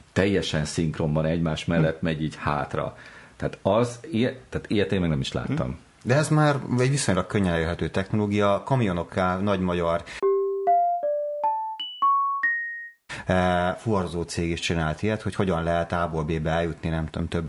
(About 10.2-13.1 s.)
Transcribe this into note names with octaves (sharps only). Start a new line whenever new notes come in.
G4
F5
D5
A5
F#7
C#6
A#6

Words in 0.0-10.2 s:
teljesen szinkronban egymás mellett megy így hátra. Tehát az, ilyet, tehát ilyet én meg nem is láttam. Hm. De ez már egy viszonylag könnyen elérhető technológia. Kamionokká nagy magyar